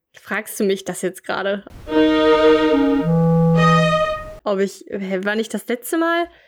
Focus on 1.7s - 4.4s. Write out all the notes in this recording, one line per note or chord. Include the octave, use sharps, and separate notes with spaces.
D#4 A#4
C#4
E3
D#5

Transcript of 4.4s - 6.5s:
Ob ich, wann ich das letzte Mal